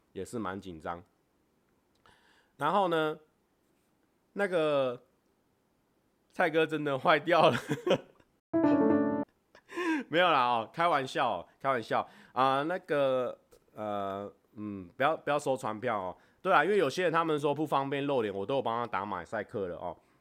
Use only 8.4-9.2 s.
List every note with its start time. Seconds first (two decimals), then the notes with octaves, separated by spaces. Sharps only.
8.53 E4
8.63 D4
8.71 C#4
8.80 A3
8.90 D4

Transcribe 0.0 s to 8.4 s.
也是蛮紧张。然后呢，那个蔡哥真的坏掉了。